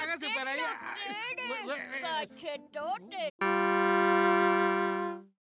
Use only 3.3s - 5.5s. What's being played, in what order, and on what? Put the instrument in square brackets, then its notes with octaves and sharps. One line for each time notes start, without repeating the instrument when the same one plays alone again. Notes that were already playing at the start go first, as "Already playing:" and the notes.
[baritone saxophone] G3 [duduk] F4